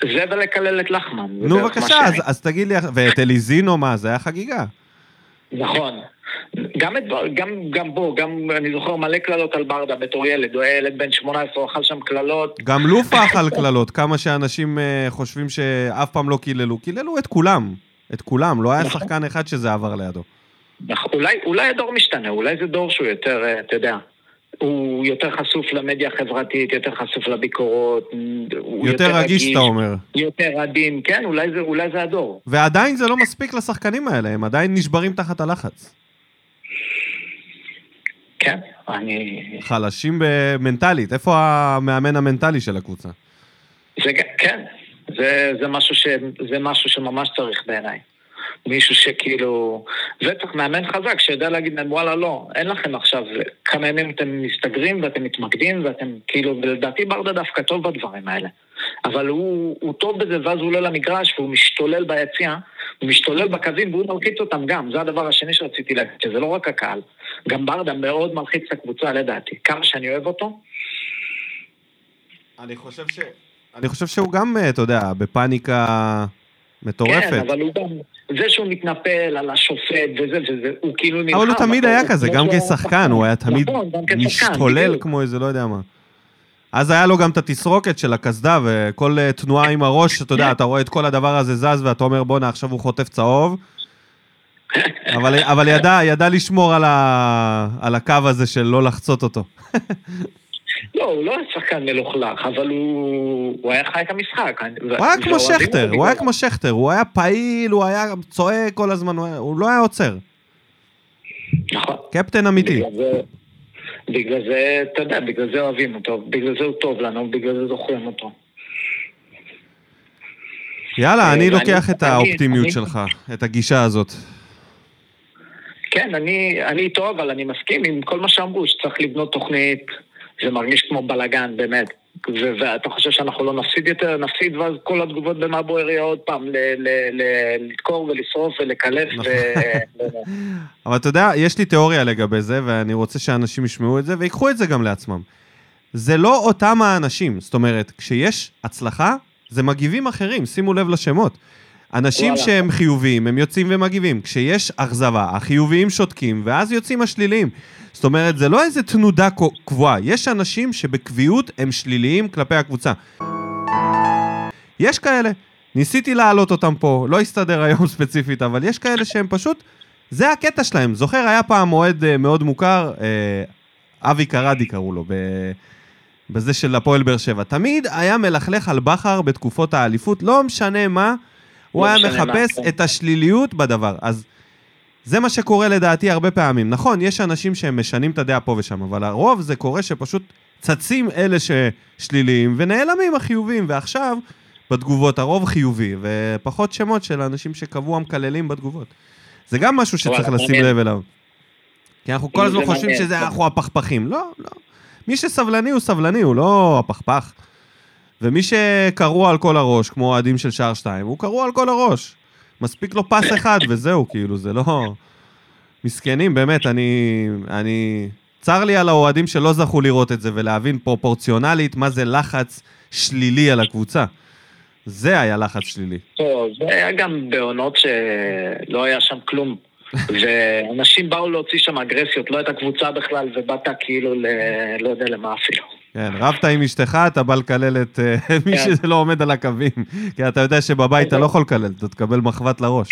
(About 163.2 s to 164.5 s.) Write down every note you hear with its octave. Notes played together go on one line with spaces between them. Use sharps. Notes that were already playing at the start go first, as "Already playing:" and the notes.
Already playing: G#2 E3 C#6
A5
A2 E3 B5
A5
G#5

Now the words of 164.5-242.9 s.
יש כאלה, ניסיתי להעלות אותם פה, לא הסתדר היום ספציפית, אבל יש כאלה שהם פשוט, זה הקטע שלהם. זוכר, היה פעם אוהד אה, מאוד מוכר, אה, אבי קרדי קראו לו, ב... בזה של הפועל באר שבע. תמיד היה מלכלך על בכר בתקופות האליפות, לא משנה מה, הוא לא היה משנה מה, מחפש כן. את השליליות בדבר. אז זה מה שקורה לדעתי הרבה פעמים. נכון, יש אנשים שהם משנים את הדעה פה ושם, אבל הרוב זה קורה שפשוט צצים אלה ששליליים ונעלמים החיוביים, ועכשיו בתגובות הרוב חיובי, ופחות שמות של אנשים שקבעו המקללים בתגובות. זה גם משהו שצריך לשים. לב אליו. כי אנחנו כל הזמן חושבים מעניין, שזה כן. אנחנו הפכפכים. לא, לא. מי שסבלני הוא סבלני, הוא לא הפכפך. ומי שקרוע על כל הראש, כמו אוהדים של שער שתיים, הוא קרוע על כל הראש. מספיק לו פס אחד וזהו, כאילו, זה לא... מסכנים, באמת, אני... אני... צר לי על האוהדים שלא זכו לראות את זה ולהבין פרופורציונלית מה זה לחץ שלילי על הקבוצה. זה היה לחץ שלילי. טוב, זה היה גם בעונות שלא היה שם כלום. ואנשים באו להוציא שם אגרסיות, לא הייתה קבוצה בכלל, ובאת כאילו ל... לא יודע למה אפילו. כן, רבת עם אשתך, אתה בא לקלל את אה, מי כן. שלא עומד על הקווים. כי אתה יודע שבבית אתה לא יכול לקלל, אתה תקבל מחבת לראש.